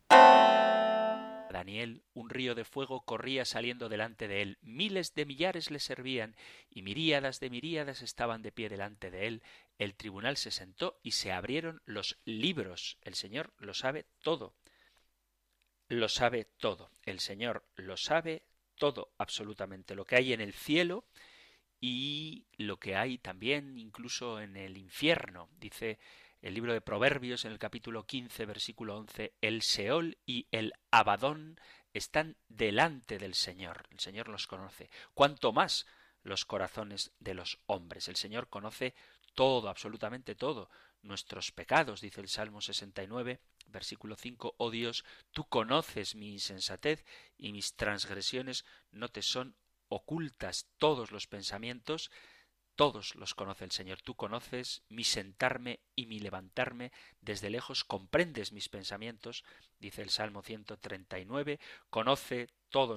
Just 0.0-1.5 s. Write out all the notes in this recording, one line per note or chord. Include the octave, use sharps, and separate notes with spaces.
F#3 A3 B3 C4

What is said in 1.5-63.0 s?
Daniel, un río de fuego corría saliendo delante de él, miles de millares le servían, y miríadas de miríadas estaban de pie delante de él. El tribunal se sentó y se abrieron los libros. El Señor lo sabe todo. Lo sabe todo. El Señor lo sabe todo, absolutamente. Lo que hay en el cielo y lo que hay también incluso en el infierno. Dice el libro de Proverbios en el capítulo 15, versículo 11, el Seol y el Abadón están delante del Señor. El Señor los conoce. Cuanto más los corazones de los hombres. El Señor conoce todo, absolutamente todo. Nuestros pecados, dice el Salmo 69, versículo 5, oh Dios, tú conoces mi insensatez y mis transgresiones no te son ocultas todos los pensamientos todos los conoce el Señor. Tú conoces mi sentarme y mi levantarme. Desde lejos comprendes mis pensamientos, dice el Salmo 139. Conoce todo